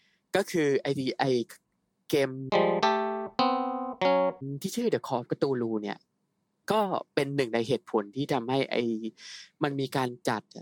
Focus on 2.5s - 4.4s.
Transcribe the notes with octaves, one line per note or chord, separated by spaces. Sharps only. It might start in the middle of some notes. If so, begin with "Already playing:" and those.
F3 G3 G#3
A3 G4 A4
B3 C4
F#3 C#4